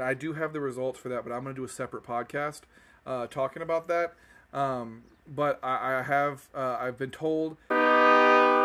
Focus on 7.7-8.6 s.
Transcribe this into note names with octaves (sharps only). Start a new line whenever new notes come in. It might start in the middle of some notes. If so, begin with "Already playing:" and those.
Already playing: B3 D#4 G4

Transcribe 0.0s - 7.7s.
I do have the results for that, but I'm going to do a separate podcast uh, talking about that. Um, but I, I have uh, I've been told